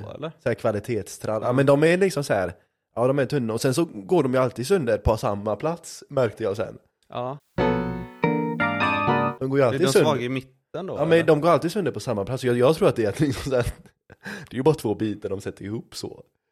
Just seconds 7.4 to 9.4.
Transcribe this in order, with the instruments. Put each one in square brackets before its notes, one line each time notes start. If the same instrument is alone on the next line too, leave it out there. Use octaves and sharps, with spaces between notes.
[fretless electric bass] A#1 B2 F3 [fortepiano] F#3 B3 A4
[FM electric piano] D3 [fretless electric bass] E3 A#3 [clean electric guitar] A#4
[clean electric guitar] G#2 D4 [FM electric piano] F5 A#5 D6
[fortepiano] F2 [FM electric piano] D5 A5 D#6
[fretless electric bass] C#3 A#3 [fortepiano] F#4 A#4 B5